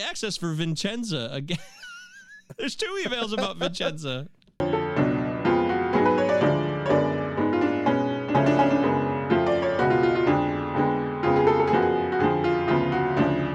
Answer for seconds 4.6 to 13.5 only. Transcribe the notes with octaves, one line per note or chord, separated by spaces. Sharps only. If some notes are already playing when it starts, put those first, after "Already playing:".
Already playing: F2 D3 F3 C#5
A4
C#2 B2 F#3 D4
F2 F3 G#3 B3 F4
F#4
G#2 F#3 B3 G#4
B4
C#5
D5
D2 D3 F3 G#3 D5
C#5
F#2 D3 G#3 B3 D5
G#2 G#3 B3
F4
D4
B2 G#3 B3 C#4
D4
C#2 C#3 F3 A3 C#4
D4
C#4
D4
F#2 C#3 G#3 B3
F2 F3 A3 F4
D5
C#5
C#2 B2 G#3 B3 F#4
F4
F4
F4
F2 D3 G#3 D4
F2 D3 G#3 B3
F2 C#3 G#3 B3 F4
G#4
A4
A4
G#4
F#2 F3 B3 F#4
G#4
F#4
F2 D3 F3 G#4
F4
D2 C#3 F3 B3 F4
F#4
D2 C#3 F3 D4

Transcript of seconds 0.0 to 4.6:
access for Vincenza again. There's two emails about Vincenza.